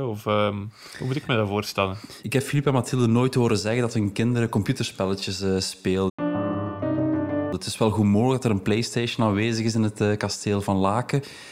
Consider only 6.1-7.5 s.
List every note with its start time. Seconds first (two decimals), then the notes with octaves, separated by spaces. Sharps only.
6.18 F3 D4
6.34 G#2
6.50 G2
6.67 G2
6.82 C3 D#4
6.97 C3 D#4
7.13 G2 D4
7.29 D3 D4